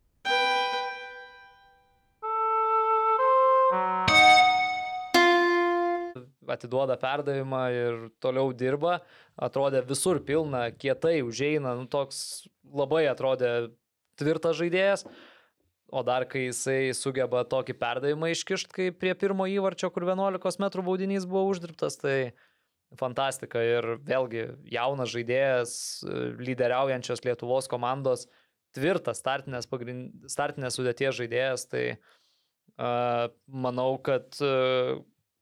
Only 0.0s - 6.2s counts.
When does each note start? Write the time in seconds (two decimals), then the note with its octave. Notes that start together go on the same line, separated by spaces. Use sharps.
0.25 B4 G5
2.24 A4
3.19 C5
3.71 F#3
4.08 D#4 F#5
5.14 F4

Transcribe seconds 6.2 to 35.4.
atiduoda perdavimą ir toliau dirba, atrodė visur pilna, kietai užeina, nu, toks labai atrodė tvirtas žaidėjas, o dar kai jisai sugeba tokį perdavimą iškišti, kaip prie pirmo įvarčio, kur 11 m baudinys buvo uždirbtas, tai fantastika ir vėlgi jaunas žaidėjas, lyderiaujančios Lietuvos komandos, tvirtas startinės, pagrind... startinės sudėties žaidėjas, tai uh, manau, kad uh,